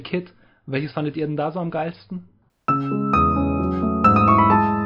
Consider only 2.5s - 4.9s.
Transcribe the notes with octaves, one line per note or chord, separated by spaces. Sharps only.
C#3 E6
G#3
E2 D#6
C#4
F#3
A3
G#2 E6
D#6
E4 C#6
B5
G#3 A5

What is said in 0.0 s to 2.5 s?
Kid, welches fandet ihr denn da so am geilsten?